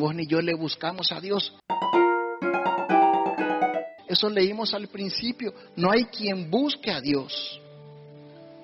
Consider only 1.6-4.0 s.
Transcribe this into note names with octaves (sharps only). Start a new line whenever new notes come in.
A#5
B5
F4 A#4 A#5
C#4 F4
G#5
A#5
A5
E4 G4 B4 G#5
A#5
A#5
A5
D#4 G#4 B4 A5
G#5
F#5
E5